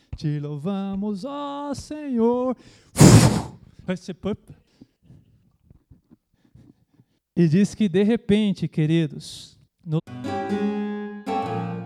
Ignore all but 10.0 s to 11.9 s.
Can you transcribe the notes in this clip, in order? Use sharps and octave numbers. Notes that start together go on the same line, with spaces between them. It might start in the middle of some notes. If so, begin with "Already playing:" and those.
B2
C#4 E4 G4
G#3
A#3 C#4 A4 E5 G5 A5
A#2 F3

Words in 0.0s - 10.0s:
te louvamos, ó Senhor. E diz que de repente, queridos, no